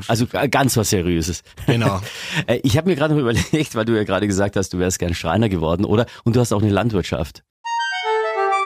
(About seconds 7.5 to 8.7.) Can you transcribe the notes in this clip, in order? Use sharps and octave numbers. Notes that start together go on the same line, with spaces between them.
A#5
G6
F#5
A4
E5
G4
D6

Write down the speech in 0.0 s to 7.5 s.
Also äh, ganz was Seriöses. Genau. Äh, Ich habe mir gerade noch überlegt, weil du ja gerade gesagt hast, du wärst gern Schreiner geworden, oder? Und du hast auch eine Landwirtschaft.